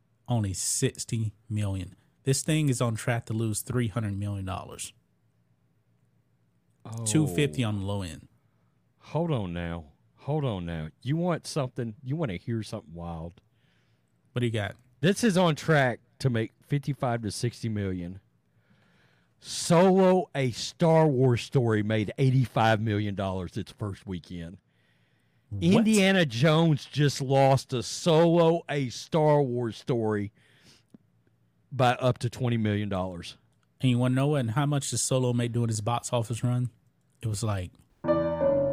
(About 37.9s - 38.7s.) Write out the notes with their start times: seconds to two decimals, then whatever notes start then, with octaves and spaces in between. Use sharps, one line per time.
38.04 E2 D5
38.41 F#1 D4 C#5